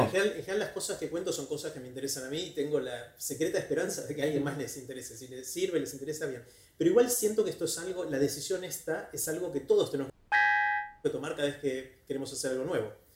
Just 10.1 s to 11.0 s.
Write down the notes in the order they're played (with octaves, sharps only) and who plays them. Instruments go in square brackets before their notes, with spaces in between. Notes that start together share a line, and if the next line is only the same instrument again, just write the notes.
[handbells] G#5 G6 G#6 A#6 B6